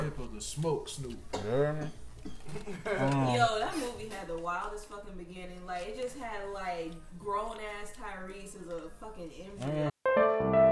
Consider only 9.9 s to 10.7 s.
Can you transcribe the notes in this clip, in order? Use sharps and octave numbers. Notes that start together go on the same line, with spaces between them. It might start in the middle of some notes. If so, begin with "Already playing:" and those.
C5
A3 D5
C2
E5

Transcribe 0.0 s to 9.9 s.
He supposed to smoke Snoop. You hear? Um, Yo, that movie had the wildest fucking beginning. Like it just had like grown ass Tyrese as a fucking embryo.